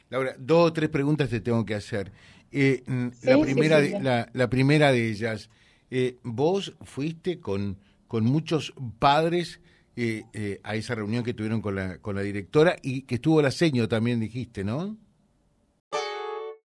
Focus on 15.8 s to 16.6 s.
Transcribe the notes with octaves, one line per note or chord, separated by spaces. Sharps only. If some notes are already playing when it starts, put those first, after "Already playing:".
F#4 G#4 A4 D5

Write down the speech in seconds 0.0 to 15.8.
Laura, dos o tres preguntas te tengo que hacer. Eh, la, primera de, la, primera de ellas, eh, vos fuiste con, con muchos padres eh, a esa reunión que tuvieron con la, con la directora y que estuvo la seño también, dijiste, ¿no?